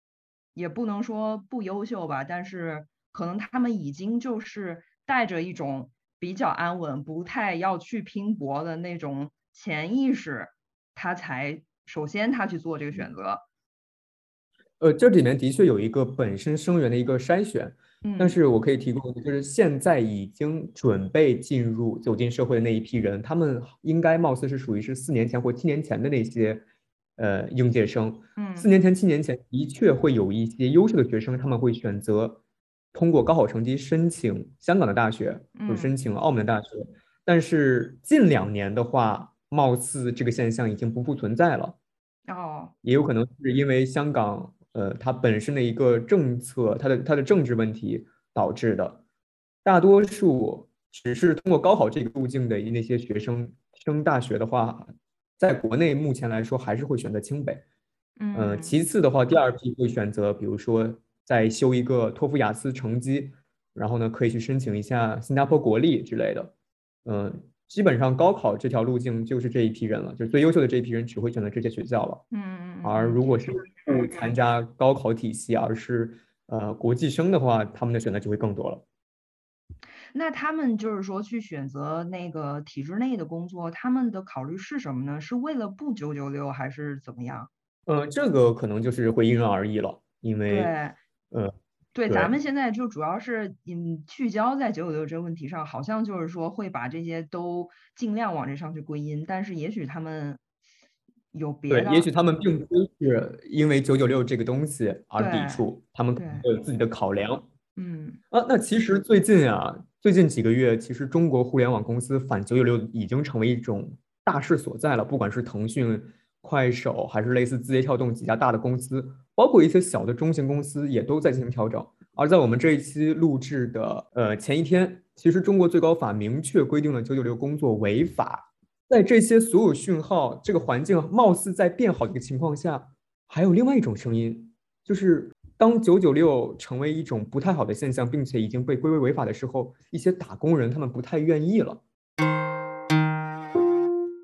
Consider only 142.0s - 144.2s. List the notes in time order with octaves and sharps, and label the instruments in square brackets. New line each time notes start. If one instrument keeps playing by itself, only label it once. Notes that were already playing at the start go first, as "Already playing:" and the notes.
[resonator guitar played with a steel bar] D#3 C5
D#3
[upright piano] F4